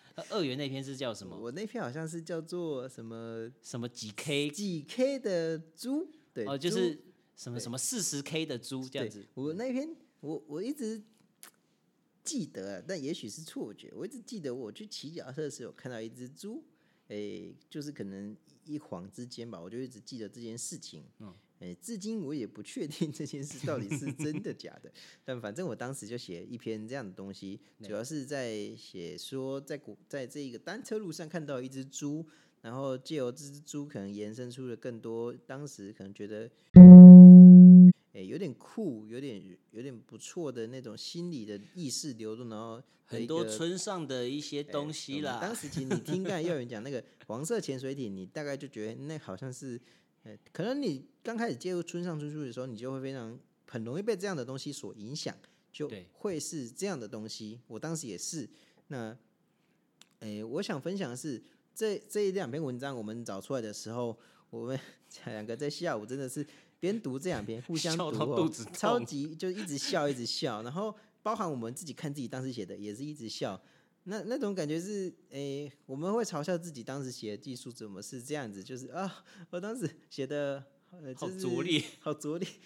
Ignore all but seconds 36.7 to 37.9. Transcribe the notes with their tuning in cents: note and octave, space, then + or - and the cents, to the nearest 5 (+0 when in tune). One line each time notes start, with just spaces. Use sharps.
F#3 -40